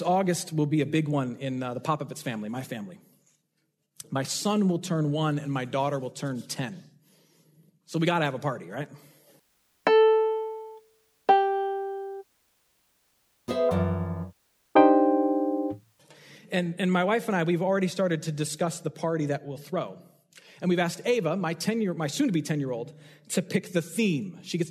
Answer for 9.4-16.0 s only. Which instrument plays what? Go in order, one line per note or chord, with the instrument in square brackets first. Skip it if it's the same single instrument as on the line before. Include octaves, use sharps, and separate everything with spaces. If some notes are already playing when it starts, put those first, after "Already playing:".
[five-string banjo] A4
G4
[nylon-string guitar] B3 G#4 C5 E5
F#2 E3 F3 D5
[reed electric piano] D4 D#4 G4 C5 G5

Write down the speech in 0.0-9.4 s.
August will be a big one in uh, the Popovits family, my family. My son will turn one and my daughter will turn 10. So we got to have a party, right?